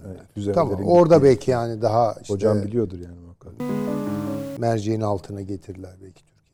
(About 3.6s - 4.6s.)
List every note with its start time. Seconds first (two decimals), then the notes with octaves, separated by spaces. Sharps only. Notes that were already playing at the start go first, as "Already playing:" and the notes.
Already playing: D3 B3
3.69 G#3
3.87 D4
4.07 G#2
4.26 C#4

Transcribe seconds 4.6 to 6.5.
merceğin altına getirdiler belki Türkiye.